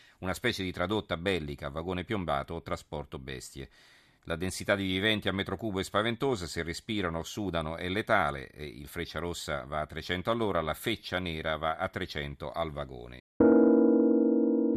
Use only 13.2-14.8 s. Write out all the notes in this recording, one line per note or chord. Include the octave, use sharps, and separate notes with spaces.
A#3 C#4 D#4 E4 A#4 B4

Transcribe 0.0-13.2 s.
una specie di tradotta bellica, vagone piombato o trasporto bestie. La densità di viventi a metro cubo è spaventosa, se respirano sudano è letale, il freccia rossa va a 300 all'ora, la feccia nera va a 300 al vagone.